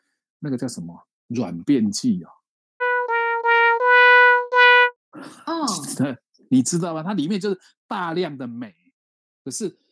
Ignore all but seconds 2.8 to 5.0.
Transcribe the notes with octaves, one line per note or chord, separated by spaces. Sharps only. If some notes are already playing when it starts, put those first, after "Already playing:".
Already playing: B4
A#4
A#4
B4
B4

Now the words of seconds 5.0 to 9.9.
哦，你知道吗？它里面就是大量的镁，可是。